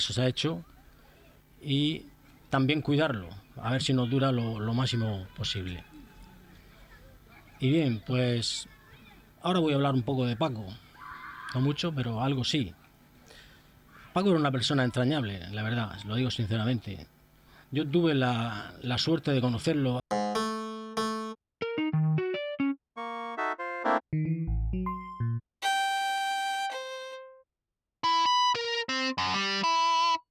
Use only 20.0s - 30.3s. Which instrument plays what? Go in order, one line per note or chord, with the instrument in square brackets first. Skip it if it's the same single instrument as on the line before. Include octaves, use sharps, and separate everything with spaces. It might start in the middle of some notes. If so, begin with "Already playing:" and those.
[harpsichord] G#2
A3
A3
[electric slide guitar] A#4
D#4
D#3
F#4
D5
C#4
[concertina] A#3 C#6
D#4 F#4 A4 E5
F4 C5
A3 A#3 C4 D4 E4
[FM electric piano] D#3
E3
A1
F#3
C6
A#2
[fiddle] G5
C5
[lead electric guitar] E4
B5
A#4
C4
F#2
G3
E4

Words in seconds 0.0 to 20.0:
eso se ha hecho. Y también cuidarlo, a ver si nos dura lo, lo máximo posible. Y bien, pues ahora voy a hablar un poco de Paco. No mucho, pero algo sí. Paco era una persona entrañable, la verdad, lo digo sinceramente. Yo tuve la, la suerte de conocerlo